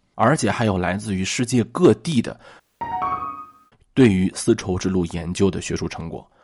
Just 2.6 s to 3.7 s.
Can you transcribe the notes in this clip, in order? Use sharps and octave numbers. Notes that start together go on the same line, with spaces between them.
A#5
F#5
C#6
D#6